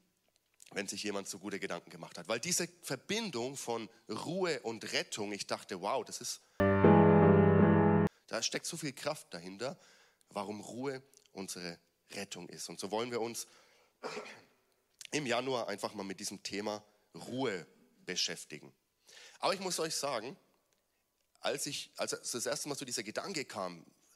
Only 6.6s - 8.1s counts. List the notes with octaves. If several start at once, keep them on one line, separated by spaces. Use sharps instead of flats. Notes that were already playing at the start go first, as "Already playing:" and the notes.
Already playing: G2 D5
E3 G#3
G2
E3 G#3